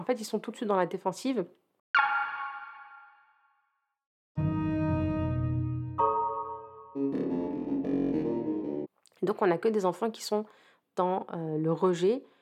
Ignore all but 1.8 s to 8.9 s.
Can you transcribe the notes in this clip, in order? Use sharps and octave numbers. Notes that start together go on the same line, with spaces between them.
G#5 C#6 F6
G#1 F#2 D#3 D#4
F#1 F2 B2
A4 C#5 A#5 C#6 D#6
C#3
D1
F2
F1
C#2
F#1
D#2
A#2
G#2
D2